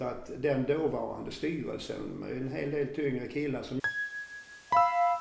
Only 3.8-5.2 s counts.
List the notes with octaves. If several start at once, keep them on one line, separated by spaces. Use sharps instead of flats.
G#6
F5 B5 E6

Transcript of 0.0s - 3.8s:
att den dåvarande styrelsen, en hel del tyngre killar som